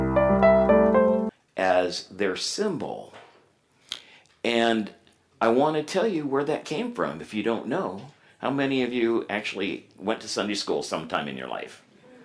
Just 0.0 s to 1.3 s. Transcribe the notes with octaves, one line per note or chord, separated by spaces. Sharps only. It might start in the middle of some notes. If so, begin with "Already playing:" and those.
Already playing: C2
D5
G3
E5
A3 D5
C5
A3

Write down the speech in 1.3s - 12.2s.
as their symbol. And I want to tell you where that came from if you don't know. How many of you actually went to Sunday school sometime in your life?